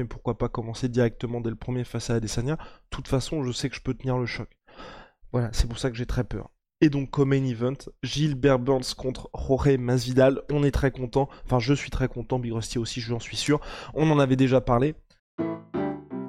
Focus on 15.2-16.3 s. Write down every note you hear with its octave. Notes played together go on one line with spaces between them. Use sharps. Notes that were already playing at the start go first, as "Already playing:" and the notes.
A2 E3 A3 E4
D2 D3 G3 D4 G4
C3 G3